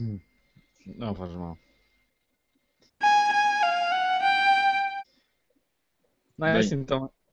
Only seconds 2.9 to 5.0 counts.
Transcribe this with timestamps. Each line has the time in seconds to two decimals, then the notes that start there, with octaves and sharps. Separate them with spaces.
3.02 G#5
3.33 G#5
3.63 F5
3.92 F#5
4.23 G5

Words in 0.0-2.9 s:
Não faz mal.